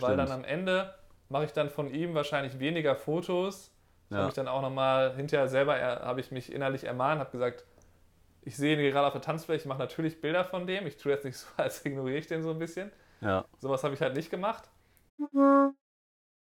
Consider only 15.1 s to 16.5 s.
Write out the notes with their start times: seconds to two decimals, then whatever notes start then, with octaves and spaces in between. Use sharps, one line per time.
15.19 D4
15.33 C#4